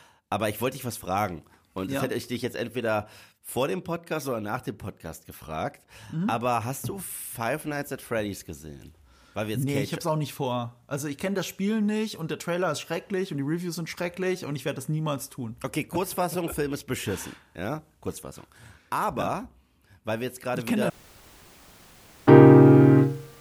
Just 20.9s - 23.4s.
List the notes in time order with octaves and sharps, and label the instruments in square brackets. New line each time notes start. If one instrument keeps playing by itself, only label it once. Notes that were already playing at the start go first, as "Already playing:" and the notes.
[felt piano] A#2 C#3 D#4 G4 A#4